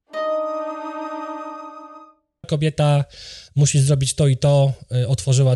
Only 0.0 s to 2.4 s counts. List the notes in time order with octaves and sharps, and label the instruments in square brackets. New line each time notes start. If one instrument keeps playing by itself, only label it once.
[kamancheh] D4 D#4 [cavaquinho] D#5 [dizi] D#6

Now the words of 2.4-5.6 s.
kobieta musi zrobić to i to, e, otworzyła